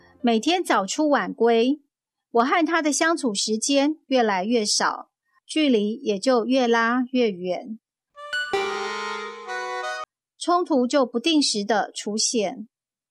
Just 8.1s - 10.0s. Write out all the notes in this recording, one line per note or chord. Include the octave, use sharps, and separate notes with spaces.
D5
F#6
G#3 G4 A4 A#4
F#4 B4
D#5 F#5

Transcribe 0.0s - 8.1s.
每天早出晚归，我和他的相处时间越来越少，距离也就越拉越远，